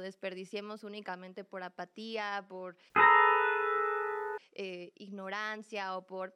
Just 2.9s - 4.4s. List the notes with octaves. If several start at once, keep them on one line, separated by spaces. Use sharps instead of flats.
G#4 A4 B4 A#5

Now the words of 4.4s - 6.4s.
eh, ignorancia o por,